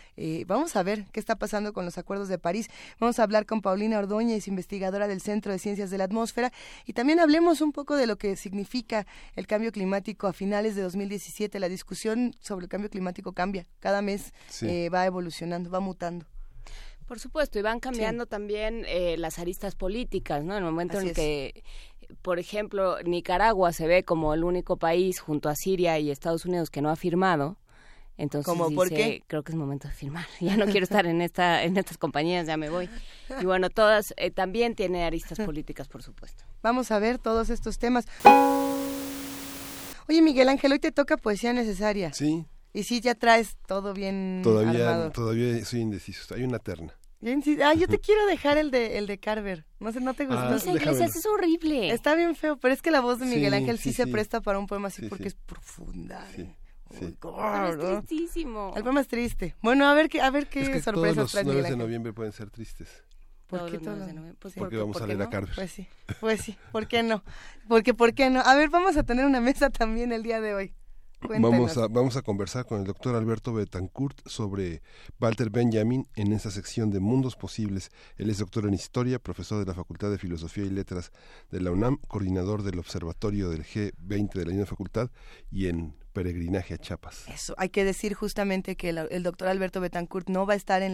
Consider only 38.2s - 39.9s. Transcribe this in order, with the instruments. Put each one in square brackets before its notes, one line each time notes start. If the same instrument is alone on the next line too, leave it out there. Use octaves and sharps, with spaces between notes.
[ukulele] C#4 F#4 B4 G#5